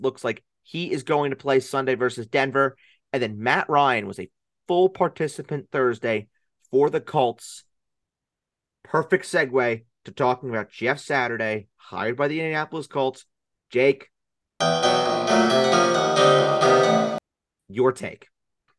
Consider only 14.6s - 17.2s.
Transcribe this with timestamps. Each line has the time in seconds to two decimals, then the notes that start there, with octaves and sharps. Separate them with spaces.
14.61 E2 G5
14.83 B2 F#3 G5
15.06 A#1
15.27 A#2 F#3 A3
15.50 C3 E5
15.64 F#5
15.72 F3 A#3 C#4
15.94 D#2 F#5
16.16 D3 G3 C4 D#4
16.39 C#2
16.61 C3 D#3 G3 B3
16.83 A1 F#5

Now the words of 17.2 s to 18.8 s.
your take.